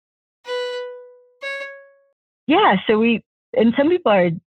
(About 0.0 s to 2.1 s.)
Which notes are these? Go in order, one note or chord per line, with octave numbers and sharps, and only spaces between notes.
B4
C#5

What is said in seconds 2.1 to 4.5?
yeah so we and some people are